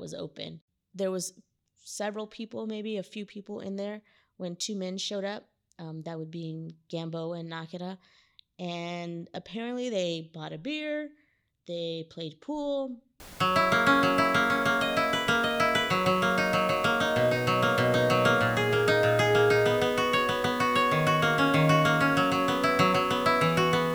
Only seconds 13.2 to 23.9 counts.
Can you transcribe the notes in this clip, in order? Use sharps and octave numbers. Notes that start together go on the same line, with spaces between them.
F#3
E4
A#3
C#4
F#3
E4
A#3
C#4
A#3
D#5
E4
B4
A#3
D#5
E4
B4
F#3
F#3
A#3
D#4
F#3
F#3
A#3
D#4
B2
D#4
F#3
A#3
B2
D#4
F#3
A#3
A#2
G#4
A#3
D#4
A#2
G#4
A#3
D#4
B3
B3
F#4
C#5
B3
B3
F#4
C#5
D#3
F#4
A#3
C#4
D#3
F#4
A#3
C#4
F#3
F#3
B3
E4
F#3
F#3
B3
E4
E3
F#4
B3